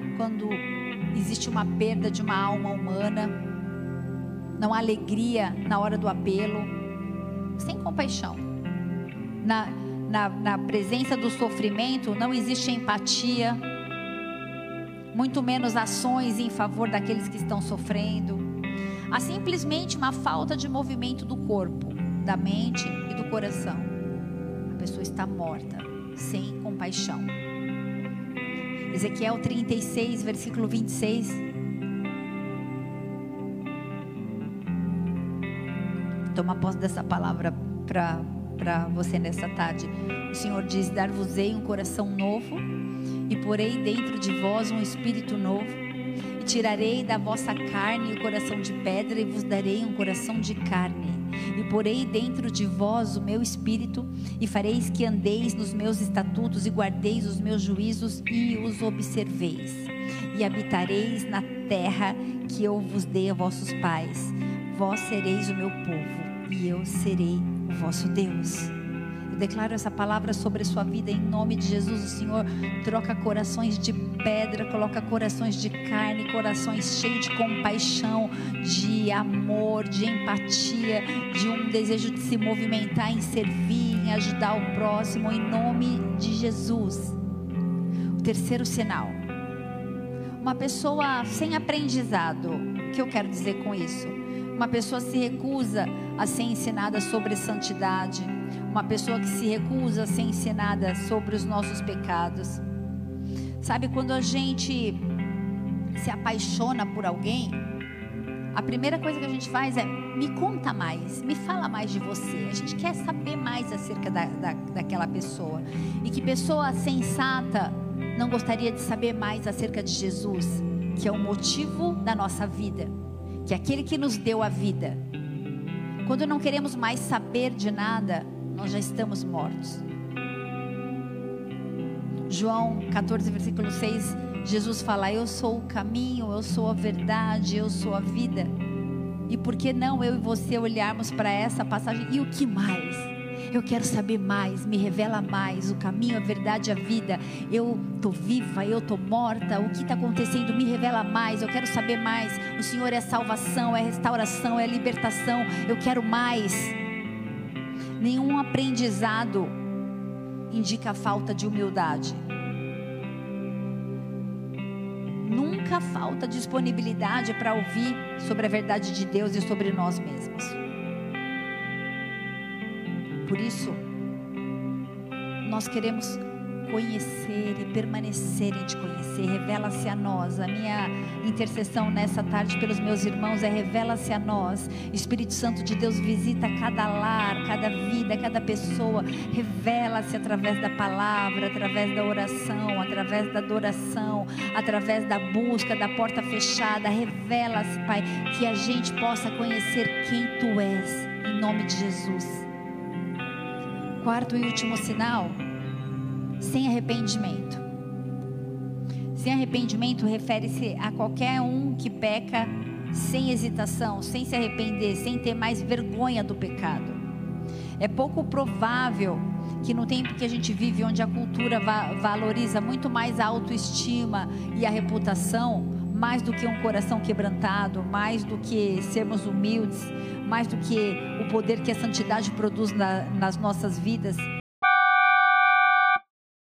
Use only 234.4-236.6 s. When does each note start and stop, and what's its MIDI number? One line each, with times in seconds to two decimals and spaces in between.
234.63 235.95 78
234.63 235.95 79
234.63 235.95 86